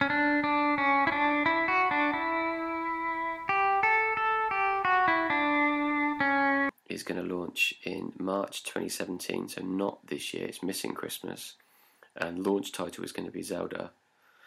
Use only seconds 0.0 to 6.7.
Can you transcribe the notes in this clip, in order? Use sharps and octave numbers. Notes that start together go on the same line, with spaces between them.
C#4
D4
D4
C#4
E4
D4
E4
F#4
D4
E4
G4
A4
A4
G4
F#4
E4
D4
C#4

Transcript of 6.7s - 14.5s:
is going to launch in March 2017. So not this year. It's missing Christmas, and launch title is going to be Zelda.